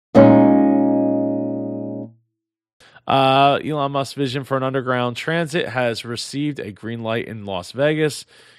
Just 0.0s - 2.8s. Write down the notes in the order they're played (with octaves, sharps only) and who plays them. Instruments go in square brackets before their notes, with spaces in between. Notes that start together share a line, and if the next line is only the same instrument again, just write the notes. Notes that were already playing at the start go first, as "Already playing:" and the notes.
[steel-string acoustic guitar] A#2 G#3 C#4 D#4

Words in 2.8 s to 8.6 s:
Uh, Elon Musk's vision for an underground transit has received a green light in Las Vegas.